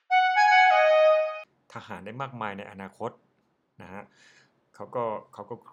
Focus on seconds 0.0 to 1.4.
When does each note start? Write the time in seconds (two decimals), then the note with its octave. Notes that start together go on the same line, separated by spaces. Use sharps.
0.10 F#5
0.35 G#5
0.51 F#5
0.67 F#5
0.71 D#5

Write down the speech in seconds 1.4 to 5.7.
ทหารได้มากมายในอนาคตนะฮะเขาก็เขาก็